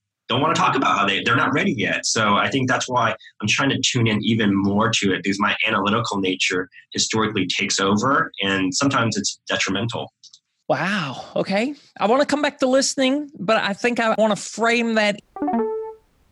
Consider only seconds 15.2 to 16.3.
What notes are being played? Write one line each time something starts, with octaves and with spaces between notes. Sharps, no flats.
G4
D4
F#4
A#3
A4